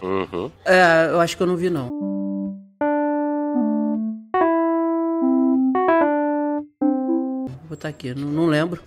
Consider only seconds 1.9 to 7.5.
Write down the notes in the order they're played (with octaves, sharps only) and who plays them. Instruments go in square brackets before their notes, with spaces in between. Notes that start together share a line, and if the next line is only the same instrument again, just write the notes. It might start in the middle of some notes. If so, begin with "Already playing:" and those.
Already playing: [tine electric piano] D4
[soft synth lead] G3
[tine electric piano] D4
[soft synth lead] B3
A3
[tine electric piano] F#4
E4
[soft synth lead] C4
[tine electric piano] F#4
E4
D4
[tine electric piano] C4 [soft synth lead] D4
[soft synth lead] E4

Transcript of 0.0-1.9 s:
Uhum. É, eu acho que eu não vi não.